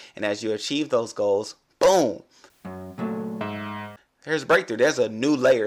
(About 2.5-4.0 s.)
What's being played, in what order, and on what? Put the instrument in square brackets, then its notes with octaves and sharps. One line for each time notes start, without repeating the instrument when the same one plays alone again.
[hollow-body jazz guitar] F#2
A#2 F#3 A3
[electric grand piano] G#2 [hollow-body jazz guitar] E5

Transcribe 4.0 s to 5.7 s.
there's breakthrough. There's a new layer.